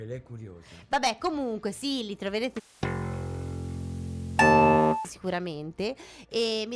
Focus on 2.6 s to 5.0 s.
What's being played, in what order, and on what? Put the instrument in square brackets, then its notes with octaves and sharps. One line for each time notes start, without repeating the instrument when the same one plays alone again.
[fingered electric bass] F1
[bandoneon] D#2 [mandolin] A5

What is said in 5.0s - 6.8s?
sicuramente e mi